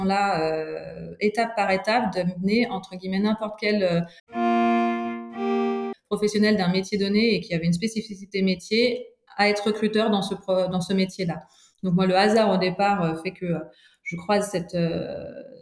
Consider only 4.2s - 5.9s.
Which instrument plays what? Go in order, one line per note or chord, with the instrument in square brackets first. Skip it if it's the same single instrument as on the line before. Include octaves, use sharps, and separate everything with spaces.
[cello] A#3 F4
A#3 G4